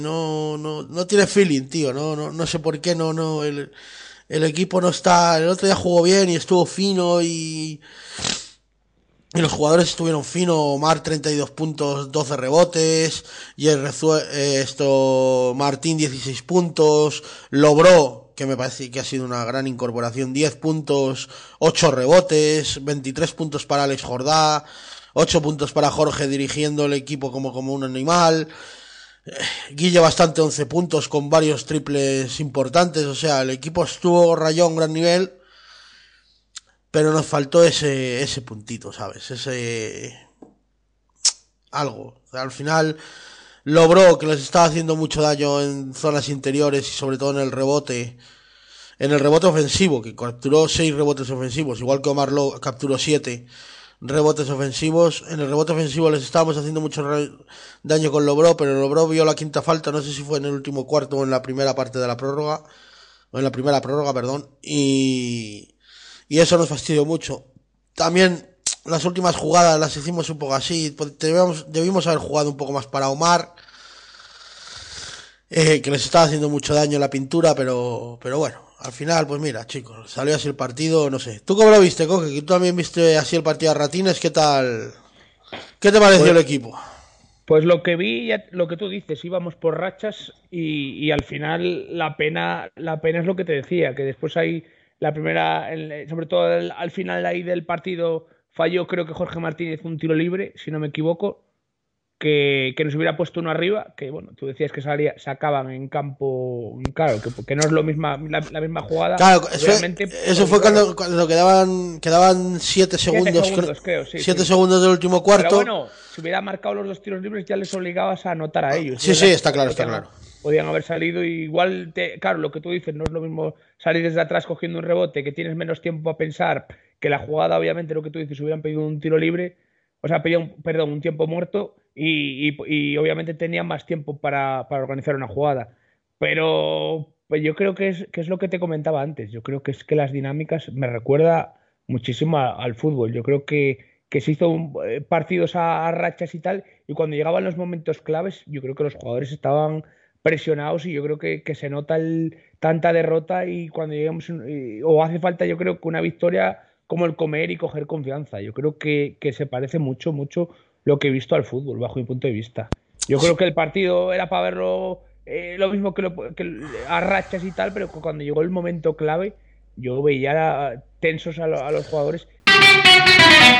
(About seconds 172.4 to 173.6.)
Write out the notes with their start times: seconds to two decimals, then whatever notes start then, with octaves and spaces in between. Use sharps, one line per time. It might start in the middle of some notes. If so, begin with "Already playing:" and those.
172.48 G4
172.63 G4
172.86 F#4
173.07 F#4
173.19 E4
173.31 D#4
173.41 B3